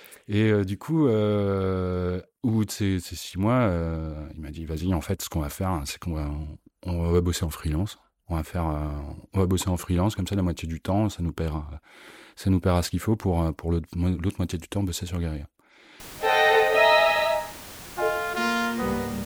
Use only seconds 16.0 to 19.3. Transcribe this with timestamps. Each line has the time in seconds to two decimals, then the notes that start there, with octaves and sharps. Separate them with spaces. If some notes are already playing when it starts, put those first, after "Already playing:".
16.23 A4 C5 D#5 F#5 G5 A#6
16.71 D#5 E5 G#5 A#5 E6
17.98 F4 A4 D#5 G#5
18.35 A#3 F4
18.79 C#2 G#2 G3 B3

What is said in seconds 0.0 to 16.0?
Et euh, du coup, euh, au bout de ces, ces six mois, euh, il m'a dit, vas-y, en fait, ce qu'on va faire, hein, c'est qu'on va, on, on va bosser en freelance. On va faire, euh, on va bosser en freelance, comme ça, la moitié du temps, ça nous paiera, ça nous paiera ce qu'il faut pour, euh, pour l'autre moitié du temps, bosser sur Guerilla.